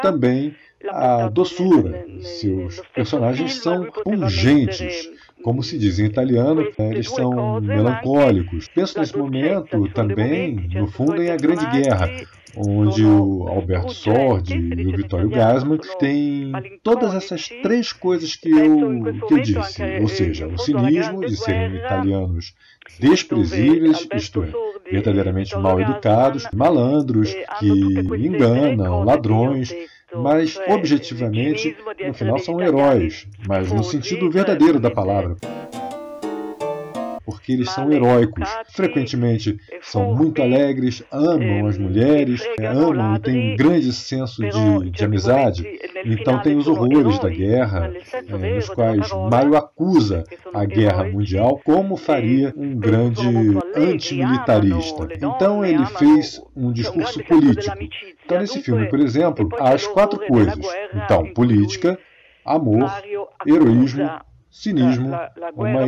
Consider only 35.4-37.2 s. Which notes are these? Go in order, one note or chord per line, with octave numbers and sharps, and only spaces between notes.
D3 F#3 G3 A#3 B3 D#4
E2 G2 F#3 B3 C4 G5
D4
G#3 D#4 F#4 A4 A#4
D#3 F3 A4 D5 A5
A#3 C4 D#4 E4 D#5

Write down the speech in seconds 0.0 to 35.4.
também a doçura. Seus personagens são pungentes. Como se diz em italiano, eles são melancólicos. Penso nesse momento também, no fundo, em A Grande Guerra, onde o Alberto Sordi e o Vittorio Gasman têm todas essas três coisas que eu, que eu disse, ou seja, o cinismo de serem italianos desprezíveis, isto é, verdadeiramente mal educados, malandros, que enganam, ladrões, mas objetivamente no final são heróis, mas no sentido verdadeiro da palavra,